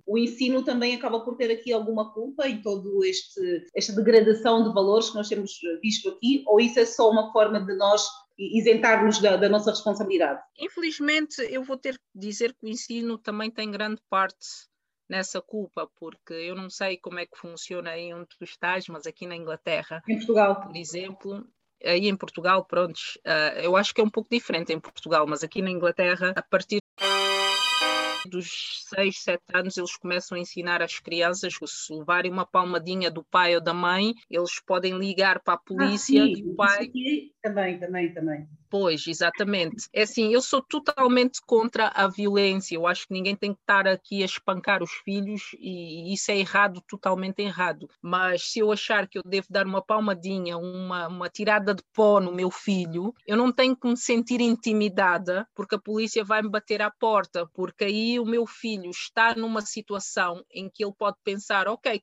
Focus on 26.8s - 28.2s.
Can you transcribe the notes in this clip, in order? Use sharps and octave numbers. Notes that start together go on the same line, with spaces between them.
G3 B5 D#6 G6
E3 C4 D#4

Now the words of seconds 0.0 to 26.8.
O ensino também acaba por ter aqui alguma culpa em todo este esta degradação de valores que nós temos visto aqui, ou isso é só uma forma de nós isentar-nos da, da, nossa responsabilidade? Infelizmente, eu vou ter que dizer que o ensino também tem grande parte nessa culpa, porque eu não sei como é que funciona aí onde tu estás, mas aqui na Inglaterra, em Portugal, por exemplo, aí em Portugal, pronto, uh, eu acho que é um pouco diferente em Portugal, mas aqui na Inglaterra, a partir